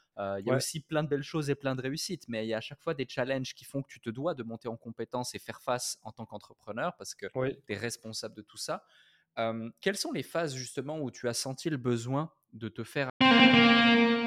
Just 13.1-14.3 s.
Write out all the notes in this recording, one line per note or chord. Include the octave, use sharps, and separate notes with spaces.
C4
A#3
C4
A#3